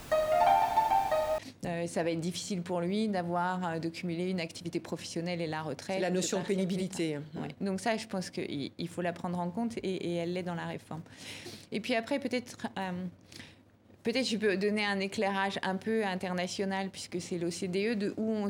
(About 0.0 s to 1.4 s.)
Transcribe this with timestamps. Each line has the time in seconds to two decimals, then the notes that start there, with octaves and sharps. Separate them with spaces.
0.12 D#5
0.32 F5
0.40 A5
0.47 G5
0.62 A5
0.77 A5
0.91 G5
1.11 D#5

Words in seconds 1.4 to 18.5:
euh, ça va être difficile pour lui d'avoir, de cumuler une activité professionnelle et la retraite. La notion de pénibilité. Donc ça, je pense qu'il faut la prendre en compte et, et elle l'est dans la réforme. Et puis après, peut-être Peut-être je peux donner un éclairage un peu international puisque c'est l'OCDE de où on